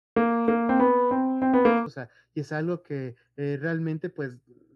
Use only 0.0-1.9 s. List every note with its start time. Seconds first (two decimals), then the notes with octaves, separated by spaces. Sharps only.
0.16 A#3
0.48 A#3
0.69 C4
0.80 B3
1.11 C4
1.42 C4
1.53 B3
1.65 A#3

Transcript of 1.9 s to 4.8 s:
O sea, y es algo que eh, realmente, pues,